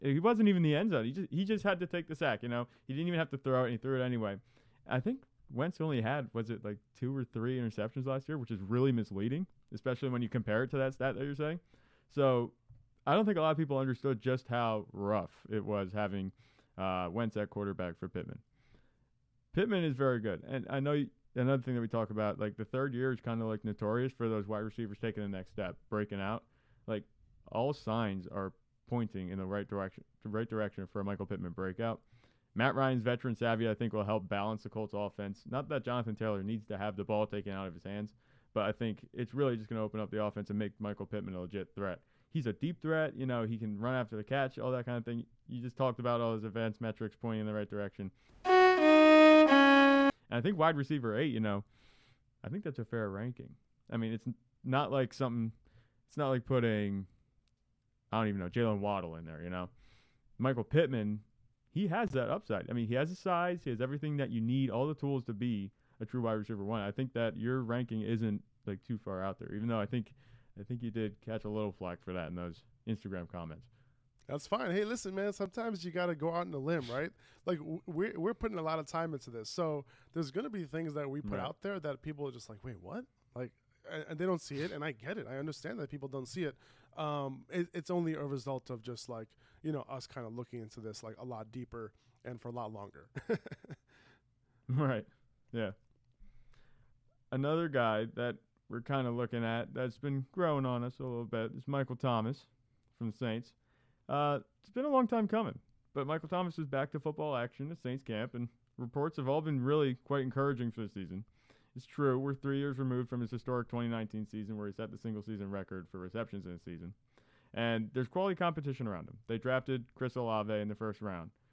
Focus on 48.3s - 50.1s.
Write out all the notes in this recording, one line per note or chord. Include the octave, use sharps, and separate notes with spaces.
F#4
D#4
C#4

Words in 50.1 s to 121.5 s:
And I think wide receiver eight, you know, I think that's a fair ranking. I mean, it's not like something, it's not like putting, I don't even know, Jaylen Waddle in there, you know. Michael Pittman, he has that upside. I mean, he has the size, he has everything that you need, all the tools to be a true wide receiver one. I think that your ranking isn't like too far out there. Even though I think I think you did catch a little flack for that in those Instagram comments. That's fine. Hey, listen, man. Sometimes you got to go out on a limb, right? Like we're we're putting a lot of time into this, so there's going to be things that we put Right. out there that people are just like, wait, what? Like, and they don't see it, and I get it. I understand that people don't see it. Um, it it's only a result of just like you know us kind of looking into this like a lot deeper and for a lot longer. Right. Yeah. Another guy that we're kind of looking at that's been growing on us a little bit is Michael Thomas from the Saints. Uh, it's been a long time coming, but Michael Thomas is back to football action at Saints camp, and reports have all been really quite encouraging for the season. It's true, we're three years removed from his historic 2019 season where he set the single season record for receptions in a season. And there's quality competition around him. They drafted Chris Olave in the first round